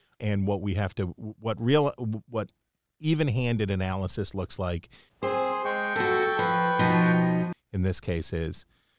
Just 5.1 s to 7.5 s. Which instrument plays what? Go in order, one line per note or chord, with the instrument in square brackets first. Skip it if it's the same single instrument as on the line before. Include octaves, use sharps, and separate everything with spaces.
[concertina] C4 [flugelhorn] G#4 [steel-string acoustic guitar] C5
[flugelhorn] G#3 [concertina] G5 C#6
[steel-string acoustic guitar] B2 F#4 [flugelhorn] A4
[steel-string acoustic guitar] F3 [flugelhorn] B4
[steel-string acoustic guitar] B2 F3 D#4